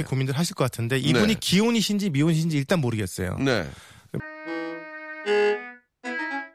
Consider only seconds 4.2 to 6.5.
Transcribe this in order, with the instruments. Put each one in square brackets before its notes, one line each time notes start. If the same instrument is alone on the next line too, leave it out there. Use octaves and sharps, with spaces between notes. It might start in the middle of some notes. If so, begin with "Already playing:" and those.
Already playing: [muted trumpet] D#4
[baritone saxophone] E3
[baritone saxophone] G#3 [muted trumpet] B3
[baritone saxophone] B3 [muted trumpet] E4
[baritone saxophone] D#4
C#4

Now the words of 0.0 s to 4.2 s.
고민들 하실 것 같은데 이분이 네. 기혼이신지 미혼이신지 일단 모르겠어요. 네.